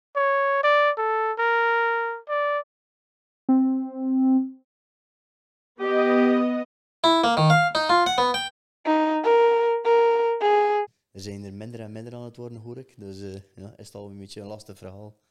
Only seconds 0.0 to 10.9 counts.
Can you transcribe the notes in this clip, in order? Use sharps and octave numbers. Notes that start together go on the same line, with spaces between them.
C#5
D5
A4
A#4
D5
C4
B3 G4 D#5
E4
A#3
D#3
F5
D#4
F4
F#5
B3
G5
D#4
A#4
A#4
G#4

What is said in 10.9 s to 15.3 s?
er zijn er minder en minder aan het worden, hoor ik. Dus eh, ja, is het al een beetje een lastig verhaal.